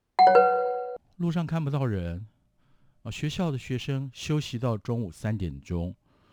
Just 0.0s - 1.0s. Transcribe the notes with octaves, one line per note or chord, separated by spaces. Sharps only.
F#5
C#5
B4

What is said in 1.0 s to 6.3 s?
路上看不到人啊？学校的学生休息到中午三点钟，